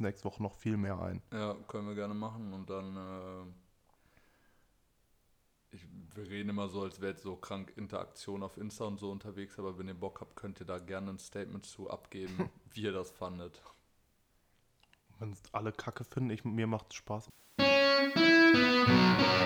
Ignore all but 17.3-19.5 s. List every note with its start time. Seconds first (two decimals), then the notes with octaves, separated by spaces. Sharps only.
17.59 C#4
18.17 E4
18.54 B3
18.87 B2 F#3
19.19 C#4 A#4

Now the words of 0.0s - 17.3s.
nächste Woche noch viel mehr ein. Ja, können wir gerne machen und dann. Ich, wir reden immer so, als wäre so krank Interaktion auf Insta und so unterwegs, aber wenn ihr Bock habt, könnt ihr da gerne ein Statement zu abgeben, wie ihr das fandet. Wenn es alle Kacke finden, ich, mir macht es Spaß,